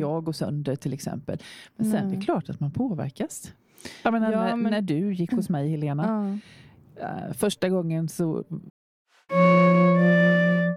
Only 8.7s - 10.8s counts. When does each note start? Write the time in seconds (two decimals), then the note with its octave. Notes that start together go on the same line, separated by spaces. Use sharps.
9.32 F3 C#5
9.98 D5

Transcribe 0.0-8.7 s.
jag går sönder till exempel. Men sen är Nej. det klart att man påverkas. Jag menar, Ja, när, men- när du gick hos mig Helena, ja. Eh, första gången så